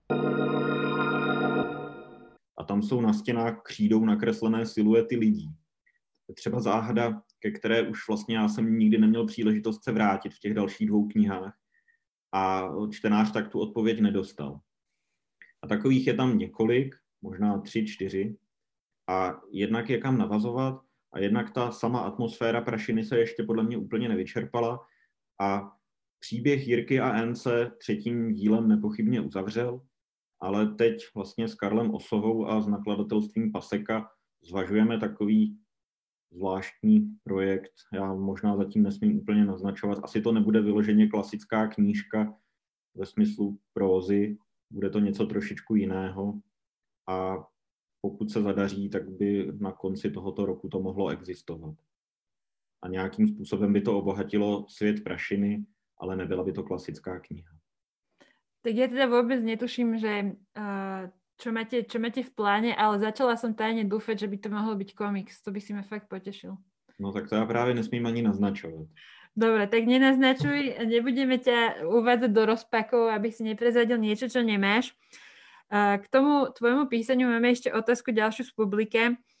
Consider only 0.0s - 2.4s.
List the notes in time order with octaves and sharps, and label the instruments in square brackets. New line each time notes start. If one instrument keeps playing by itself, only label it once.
[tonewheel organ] D3 G#3 B3 F4 A#4 D#6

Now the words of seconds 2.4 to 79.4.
a tam jsou na stěnách křídou nakreslené siluety lidí. Třeba záhada, ke které už vlastně já jsem nikdy neměl příležitost se vrátit v těch dalších dvou knihách a čtenář tak tu odpověď nedostal. A takových je tam několik, možná tři, čtyři. A jednak je kam navazovat a jednak ta sama atmosféra prašiny se ještě podle mě úplně nevyčerpala a příběh Jirky a N se třetím dílem nepochybně uzavřel, ale teď vlastně s Karlem Osohou a s nakladatelstvím Paseka zvažujeme takový zvláštní projekt. Já možná zatím nesmím úplně naznačovat. Asi to nebude vyloženě klasická knížka ve smyslu prózy, bude to něco trošičku jiného a pokud se zadaří, tak by na konci tohoto roku to mohlo existovat. A nějakým způsobem by to obohatilo svět prašiny, ale nebyla by to klasická kniha. Tak ja teda vôbec netuším, že uh, čo, máte, čo máte v pláne, ale začala som tajne dúfať, že by to mohlo byť komiks. To by si ma fakt potešil. No tak to ja práve nesmím ani naznačovať. Dobre, tak nenaznačuj, nebudeme ťa uvádzať do rozpakov, aby si neprezradil niečo, čo nemáš. K tomu tvojmu písaniu máme ešte otázku ďalšiu z publike.